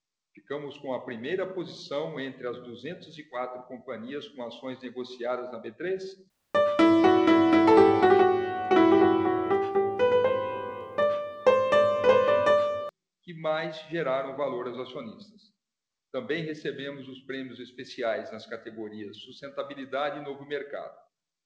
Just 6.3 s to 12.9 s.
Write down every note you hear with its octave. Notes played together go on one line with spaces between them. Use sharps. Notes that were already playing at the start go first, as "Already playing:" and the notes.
D5
E4
F#4
E4
E4
A4
G4
F#4
G4
F#4
F#4
E4
G4
F#4
F#4
G4
G4
B4
B4
C5
D5
C5
D5
B4
C5
D5
D5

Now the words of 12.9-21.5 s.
que mais geraram valor aos acionistas. Também recebemos os prêmios especiais nas categorias Sustentabilidade e Novo Mercado.